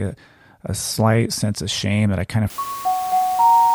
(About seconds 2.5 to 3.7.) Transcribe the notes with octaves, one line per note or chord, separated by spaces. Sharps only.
C#6
F#5
F#5
A#5